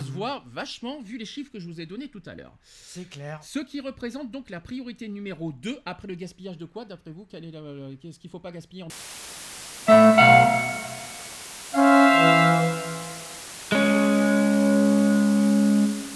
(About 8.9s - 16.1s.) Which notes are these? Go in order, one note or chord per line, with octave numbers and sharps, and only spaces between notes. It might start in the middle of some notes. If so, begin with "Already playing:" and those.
A2 A3 E5
B1 F5 F#5
C#4 C5 E5 F5
E3
G#3 C#4